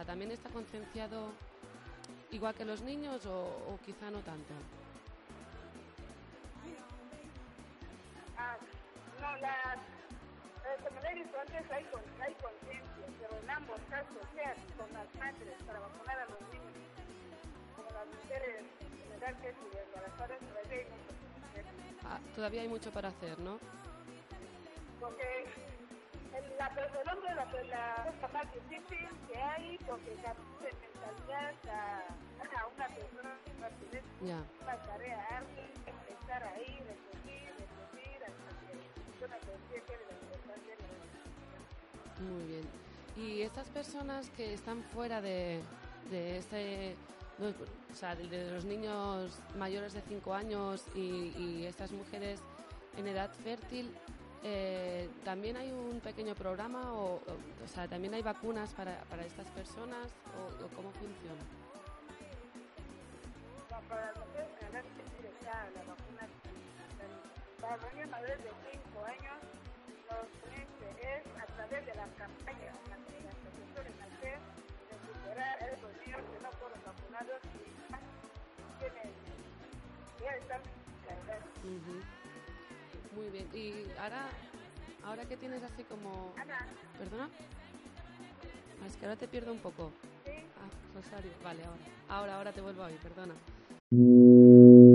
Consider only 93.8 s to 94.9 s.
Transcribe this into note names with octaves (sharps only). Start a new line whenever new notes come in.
B2